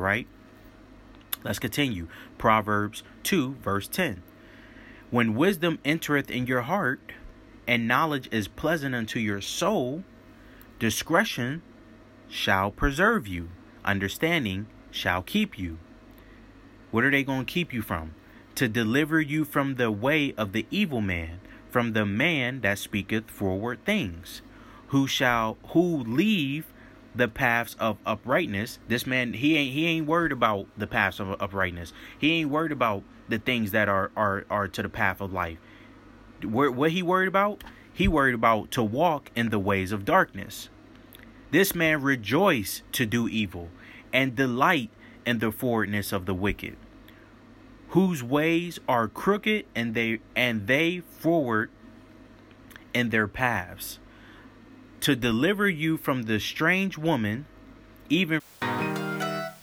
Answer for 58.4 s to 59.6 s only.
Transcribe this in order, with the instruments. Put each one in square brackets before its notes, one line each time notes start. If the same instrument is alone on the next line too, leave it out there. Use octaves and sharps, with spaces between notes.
[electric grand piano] G#2 B2 [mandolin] D#4
[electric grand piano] D#3 G3 D#7
[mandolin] F5
E5 F#5